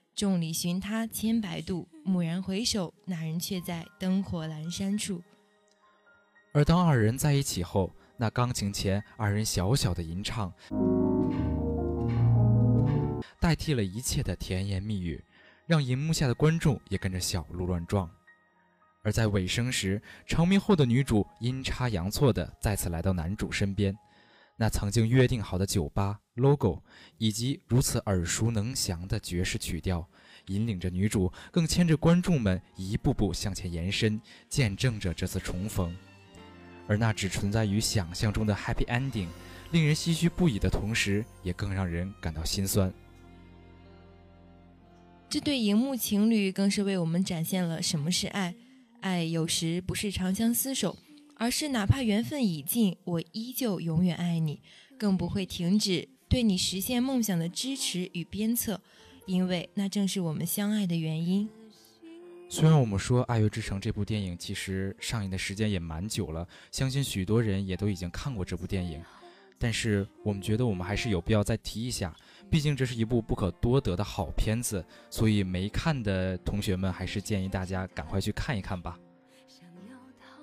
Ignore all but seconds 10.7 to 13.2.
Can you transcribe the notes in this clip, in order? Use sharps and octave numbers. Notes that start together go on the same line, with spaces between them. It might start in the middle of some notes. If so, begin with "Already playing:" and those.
Already playing: G#1 G#2
F#3
D4
D#3
D#2
A#3
F4
A#2
A#1
G#3
B3
D3
D2